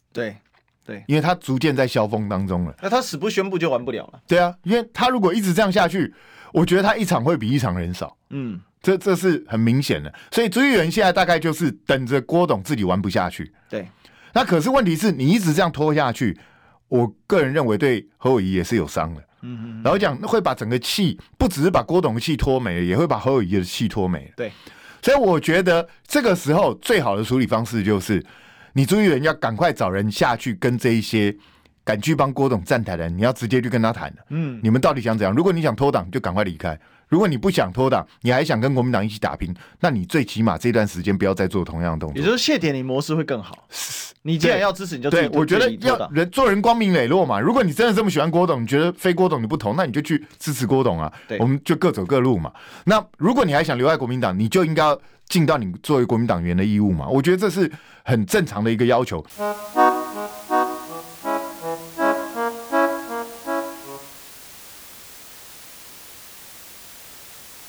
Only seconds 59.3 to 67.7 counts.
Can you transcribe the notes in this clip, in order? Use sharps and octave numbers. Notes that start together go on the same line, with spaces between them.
G#3
B3 D#4 F#4
G#3
B3 D#4 F#4
E3
G#3 C#4 E4
E3
G#3 C#4 E4
A#3
C#4 E4
A#3
C#4 E4
C#3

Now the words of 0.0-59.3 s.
对，对，因为他逐渐在消风当中了。那他死不宣布就玩不了了。对啊，因为他如果一直这样下去，我觉得他一场会比一场人少。嗯，这这是很明显的。所以朱立伦现在大概就是等着郭董自己玩不下去。对，那可是问题是你一直这样拖下去，我个人认为对何友仪也是有伤的。嗯嗯，然后讲会把整个气，不只是把郭董的气拖没了，也会把何友仪的气拖没了。对，所以我觉得这个时候最好的处理方式就是。你朱立伦要赶快找人下去跟这一些敢去帮郭董站台的人，你要直接去跟他谈了。嗯，你们到底想怎样？如果你想脱党，就赶快离开；如果你不想脱党，你还想跟国民党一起打拼，那你最起码这段时间不要再做同样的动作。也就是谢点你模式会更好。你既然要支持，你就对。我觉得要人做人光明磊落嘛。如果你真的这么喜欢郭董，你觉得非郭董你不投，那你就去支持郭董啊。对，我们就各走各路嘛。那如果你还想留在国民党，你就应该。尽到你作为国民党员的义务嘛？我觉得这是很正常的一个要求。